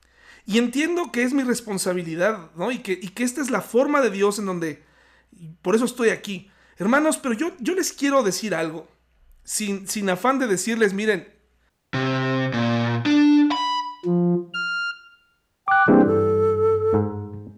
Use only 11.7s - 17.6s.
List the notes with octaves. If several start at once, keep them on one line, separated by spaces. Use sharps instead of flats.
C3
A#2
D4
B5
F3
F6
G5 D6 F#6
E3 G3 A#3 C4 D4 G#4
G2 A4
G#2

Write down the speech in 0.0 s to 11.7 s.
Y entiendo que es mi responsabilidad, ¿no? Y que, y que esta es la forma de Dios en donde, por eso estoy aquí. Hermanos, pero yo, yo les quiero decir algo, sin, sin afán de decirles, miren,